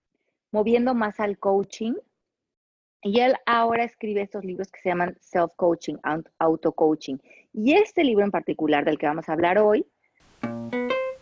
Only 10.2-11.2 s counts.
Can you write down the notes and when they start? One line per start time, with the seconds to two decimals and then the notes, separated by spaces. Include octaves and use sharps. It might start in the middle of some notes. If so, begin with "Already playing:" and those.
10.43 A#2
10.73 B3
10.90 C5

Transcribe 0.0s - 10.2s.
moviendo más al coaching y él ahora escribe estos libros que se llaman self-coaching, auto-coaching. Y este libro en particular del que vamos a hablar hoy